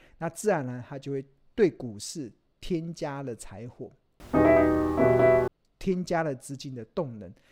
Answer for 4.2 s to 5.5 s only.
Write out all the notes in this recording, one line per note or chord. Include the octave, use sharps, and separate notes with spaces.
E2 B2 G3 D#4
E4
D#4
E2 B2 G3 E4
E4